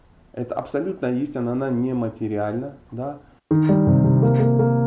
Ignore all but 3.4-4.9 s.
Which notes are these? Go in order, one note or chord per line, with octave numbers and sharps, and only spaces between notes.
D#3
G3
C3
C3
A#3
A#3
A#3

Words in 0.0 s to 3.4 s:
Это абсолютная истина, она нематериальна, да,